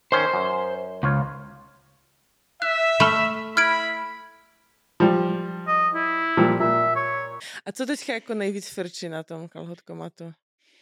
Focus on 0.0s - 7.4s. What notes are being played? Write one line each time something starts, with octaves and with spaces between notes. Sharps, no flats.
D#3 C#4 C5 C6
F#2
C#2 F4 C#5
E5 F#6
A3 B5 F6
E4 B5 F6 G#6 D7
F3 G3
D#5
E4
A#2 F3 G3
A#2 E5
C#5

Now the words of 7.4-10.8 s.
A co teďka jako nejvíc frčí na tom kalhotkomatu?